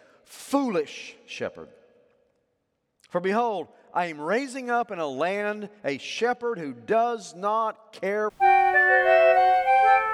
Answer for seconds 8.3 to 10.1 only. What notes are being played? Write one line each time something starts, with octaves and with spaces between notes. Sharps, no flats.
F#4 G5
D5
C5
E5
C5 F#5
G5
A4